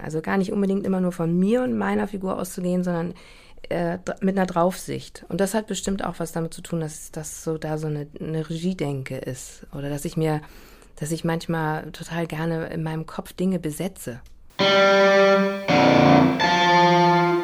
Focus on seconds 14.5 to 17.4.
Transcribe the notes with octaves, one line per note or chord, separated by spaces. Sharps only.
G3
F2 D3
F4 A5